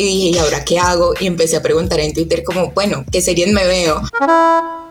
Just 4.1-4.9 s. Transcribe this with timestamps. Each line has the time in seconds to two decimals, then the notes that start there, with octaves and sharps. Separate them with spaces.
4.14 A#4
4.20 C#4
4.27 E4